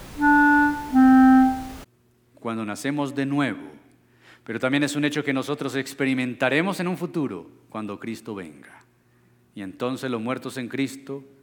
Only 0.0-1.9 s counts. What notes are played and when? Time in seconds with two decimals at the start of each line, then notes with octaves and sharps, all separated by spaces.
0.18 D4
0.92 C4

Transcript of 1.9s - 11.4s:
cuando nacemos de nuevo pero también es un hecho que nosotros experimentaremos en un futuro cuando Cristo venga. Y entonces los muertos en Cristo